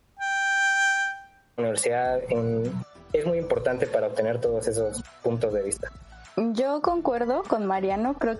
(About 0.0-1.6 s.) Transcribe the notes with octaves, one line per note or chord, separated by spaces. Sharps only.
G5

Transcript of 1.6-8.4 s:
universidad es muy importante para obtener todos esos puntos de vista. Yo concuerdo con Mariano, creo